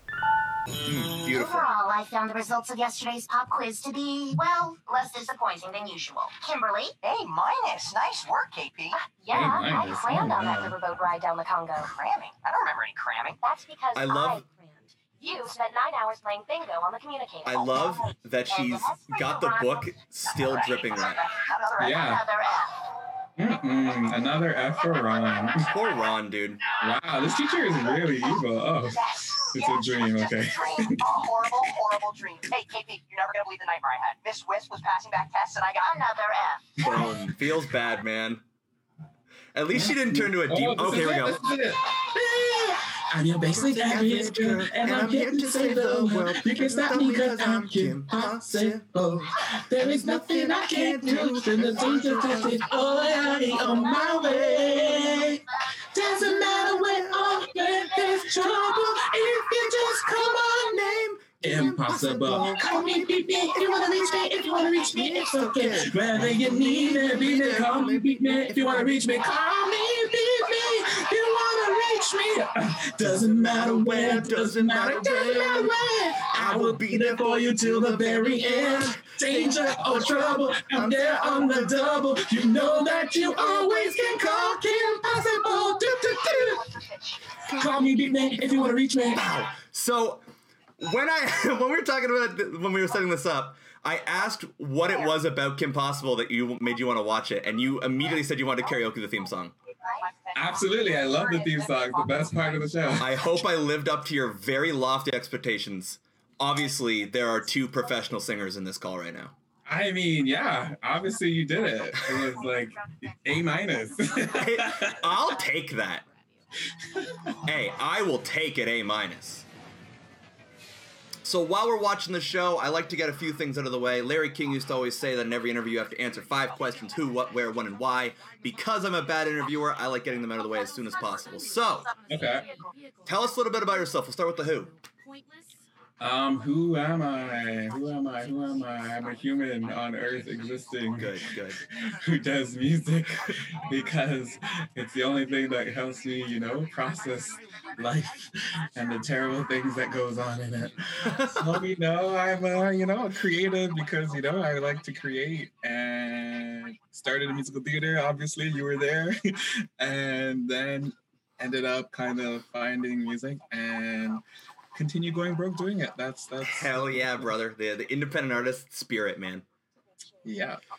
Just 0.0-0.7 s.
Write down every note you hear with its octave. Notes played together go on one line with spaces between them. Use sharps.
A5 F6 F#6 A6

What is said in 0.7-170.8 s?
Beautiful. Overall, I found the results of yesterday's pop quiz to be, well, less disappointing than usual. Kimberly? A minus. Nice work, KP. Ah, yeah, Hey, I minus. crammed Oh, on that riverboat ride down the Congo. Cramming. I don't remember any cramming. That's because I love- crammed. You spent nine hours playing bingo on the communicator. I love that she's got the book still dripping wet. Another Yeah. Another F. Mm-mm, another F for Ron. Poor Ron, dude. Wow, this teacher is really evil. Oh, Yes. It's a dream, yes, okay. A dream. A horrible, horrible dream. Hey, KP, you're never gonna believe the nightmare I had. Miss Wisp was passing back tests, and I got Another F. Boom. Feels bad, man. At least she didn't turn to a Oh, demon. this Okay, here we go. this is it. I'm your basic average girl, and I'm here to save the world. You can't stop me cause I'm Kim Possible. There is nothing I can't do, then the things to it. Oh, I on my way. On, name impossible. Call me, beat me if you wanna reach me. If you wanna reach me, it's okay. Whether you need me, beat me, call me, beat me. If you wanna reach me, call me, beat me. If you wanna reach me, uh, doesn't matter where, doesn't matter, doesn't matter where. I will be there for you till the very end. Danger or trouble, I'm there on the double. You know that you always can call Kim Possible. Do, do, do. Call me, beat me if you wanna reach me. So when I when we were talking about it, when we were setting this up, I asked what it was about Kim Possible that you made you want to watch it, and you immediately said you wanted to karaoke the theme song. Absolutely, I love the theme song. The best part of the show. I hope I lived up to your very lofty expectations. Obviously, there are two professional singers in this call right now. I mean, yeah, obviously you did it. It was like A minus. I'll take that. Hey, I will take it A minus. So while we're watching the show, I like to get a few things out of the way. Larry King used to always say that in every interview you have to answer five questions: who, what, where, when, and why. Because I'm a bad interviewer, I like getting them out of the way as soon as possible. So, okay. tell us a little bit about yourself. We'll start with the who. Um, who am I? Who am I? Who am I? I'm a human on Earth existing. Good, good. Who does music because it's the only thing that helps me, you know, process life and the terrible things that goes on in it. So you know, I'm uh, you know, a creative because you know I like to create and started in musical theater. Obviously, you were there, and then ended up kind of finding music and continue going broke doing it. That's that's Hell yeah, brother. The the independent artist spirit, man. yeah.